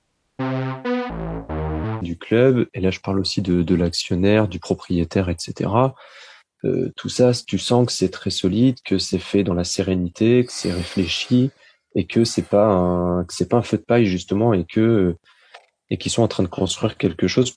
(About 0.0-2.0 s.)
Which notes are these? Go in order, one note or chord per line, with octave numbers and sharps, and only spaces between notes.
C3
B3
A1
D#2
A2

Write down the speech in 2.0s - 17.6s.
du club, et là je parle aussi de, de l'actionnaire, du propriétaire, etc. Euh, tout ça, tu sens que c'est très solide, que c'est fait dans la sérénité, que c'est réfléchi, et que c'est pas un, que c'est pas un feu de paille justement, et que et qui sont en train de construire quelque chose